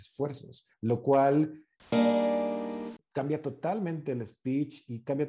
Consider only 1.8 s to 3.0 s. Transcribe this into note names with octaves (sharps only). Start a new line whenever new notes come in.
G3 A#3 D4 D#4 G#4